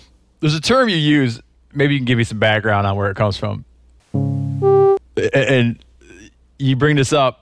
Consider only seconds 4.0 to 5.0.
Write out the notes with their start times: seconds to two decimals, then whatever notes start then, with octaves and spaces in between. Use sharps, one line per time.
4.14 G#2 C#3
4.63 G4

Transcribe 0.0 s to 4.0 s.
there's a term you use. Maybe you can give me some background on where it comes from,